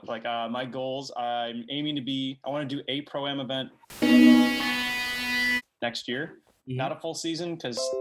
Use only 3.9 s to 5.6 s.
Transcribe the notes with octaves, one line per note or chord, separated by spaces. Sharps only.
B3 C#4 D#4
B3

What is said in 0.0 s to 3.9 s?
Like uh, my goals, I'm aiming to be. I want to do a pro am event